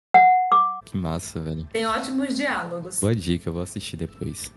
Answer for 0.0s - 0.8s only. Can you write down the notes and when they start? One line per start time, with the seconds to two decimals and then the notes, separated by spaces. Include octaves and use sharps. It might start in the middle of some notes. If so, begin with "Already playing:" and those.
0.14 F#5
0.52 D6